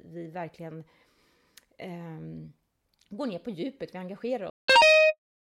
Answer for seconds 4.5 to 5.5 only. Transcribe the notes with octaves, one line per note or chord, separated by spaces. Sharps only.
C5
A#5
D#5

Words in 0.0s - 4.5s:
vi verkligen eh, går ner på djupet, vi engagerar